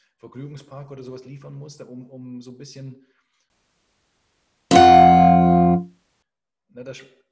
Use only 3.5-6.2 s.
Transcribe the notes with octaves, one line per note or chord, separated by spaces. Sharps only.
F2 F4 F#5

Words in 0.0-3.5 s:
Vergnügungspark oder sowas liefern muss, um, um so ein bisschen,